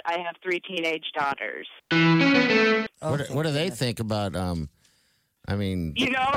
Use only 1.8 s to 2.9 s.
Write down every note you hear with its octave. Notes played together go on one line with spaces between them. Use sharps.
E3
C#4
B3
A3